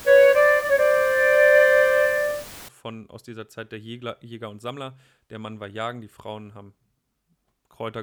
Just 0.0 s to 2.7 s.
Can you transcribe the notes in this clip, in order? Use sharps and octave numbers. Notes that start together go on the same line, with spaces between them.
B4 C#5
C5 D5
D5
C#5
C5 D5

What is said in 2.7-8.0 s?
von aus dieser Zeit der Jäger, Jäger und Sammler. Der Mann war jagen, die Frauen haben Kräuter